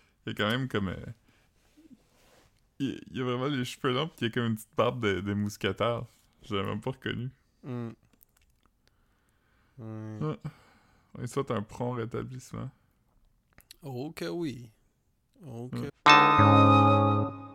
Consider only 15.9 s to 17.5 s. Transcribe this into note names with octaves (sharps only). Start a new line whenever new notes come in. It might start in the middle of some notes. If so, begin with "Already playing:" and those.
C#2 D3 D#4 A5 D#6
G#2 C#4